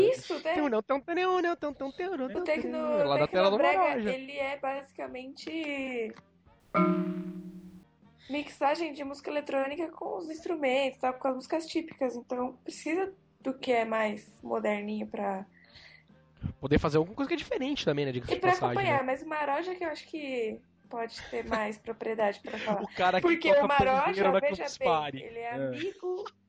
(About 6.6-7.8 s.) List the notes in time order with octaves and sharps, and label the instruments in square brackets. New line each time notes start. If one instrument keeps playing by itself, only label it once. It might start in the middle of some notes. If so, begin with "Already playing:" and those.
[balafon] F3 F#3 D#4 F4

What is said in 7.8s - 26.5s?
mixagem de música eletrônica com os instrumentos, tá? com as músicas típicas. Então precisa do que é mais moderninho pra. Poder fazer alguma coisa que é diferente também, né? De e pra passagem, acompanhar, né? mas o Maroja que eu acho que pode ter mais propriedade pra falar. O cara que Porque o Maroja, veja bem, ele é, é, amigo,